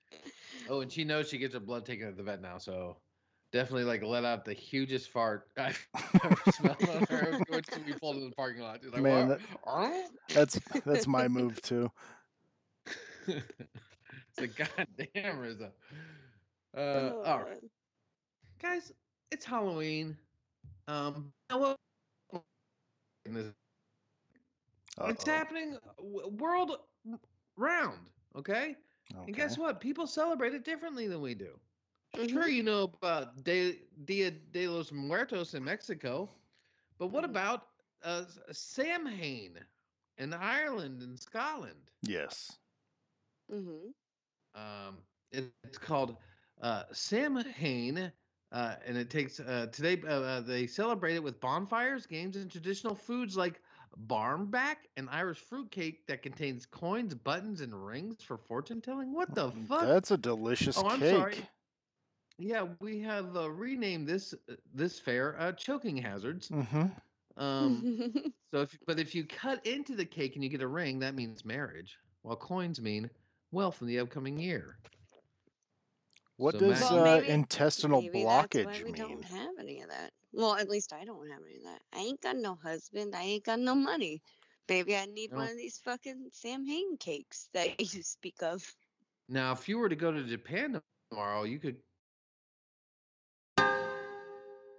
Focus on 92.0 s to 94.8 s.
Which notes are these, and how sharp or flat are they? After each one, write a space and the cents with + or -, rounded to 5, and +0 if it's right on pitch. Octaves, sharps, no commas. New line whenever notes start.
G#4 -45 C5 +0 A#5 -45